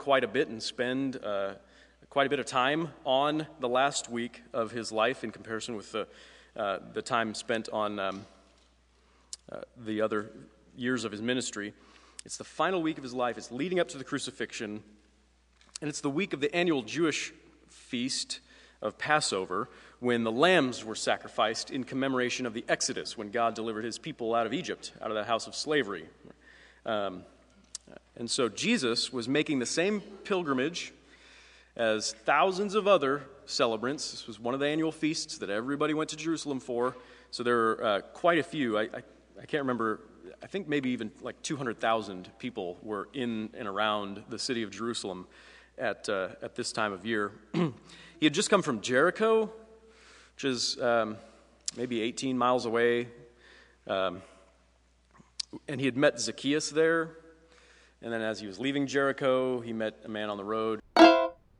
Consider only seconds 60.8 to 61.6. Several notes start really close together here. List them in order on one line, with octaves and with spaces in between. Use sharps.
F#5 E4 F5 C5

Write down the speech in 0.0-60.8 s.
quite a bit and spend uh, quite a bit of time on the last week of his life in comparison with the, uh, the time spent on um, uh, the other years of his ministry. It's the final week of his life. It's leading up to the crucifixion. And it's the week of the annual Jewish feast of Passover when the lambs were sacrificed in commemoration of the Exodus, when God delivered his people out of Egypt, out of the house of slavery. Um, and so Jesus was making the same pilgrimage as thousands of other celebrants. This was one of the annual feasts that everybody went to Jerusalem for. So there are uh, quite a few. I, I I can't remember, I think maybe even like 200,000 people were in and around the city of Jerusalem at, uh, at this time of year. he had just come from Jericho, which is um, maybe 18 miles away. Um, and he had met Zacchaeus there. And then as he was leaving Jericho, he met a man on the road